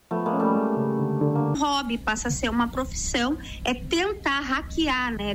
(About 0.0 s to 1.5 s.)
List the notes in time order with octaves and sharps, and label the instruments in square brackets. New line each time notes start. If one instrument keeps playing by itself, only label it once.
[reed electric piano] F3 [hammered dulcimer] A3 B3
[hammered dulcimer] G#3 A#3
[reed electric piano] C#4
[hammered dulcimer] G3 A3
[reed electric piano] G#3
C#3
D3
D3
[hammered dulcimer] A#3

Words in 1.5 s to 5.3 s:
hobby, passa a ser uma profissão, é tentar hackear, né?